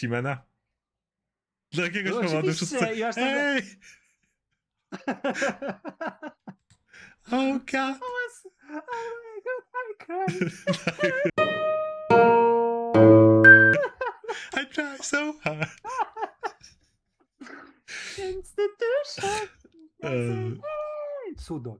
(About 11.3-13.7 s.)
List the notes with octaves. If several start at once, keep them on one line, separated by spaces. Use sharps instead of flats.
D#5
A#3
A2
G6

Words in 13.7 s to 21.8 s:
I tried so hard. Instytucja. Cudo,